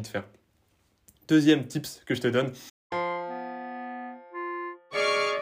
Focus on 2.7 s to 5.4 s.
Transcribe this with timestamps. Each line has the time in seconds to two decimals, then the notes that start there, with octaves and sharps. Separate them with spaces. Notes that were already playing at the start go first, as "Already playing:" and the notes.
2.92 F3 C6
3.28 B3
4.33 F4
4.93 G#4 D5 D#5 C#6 D6 F6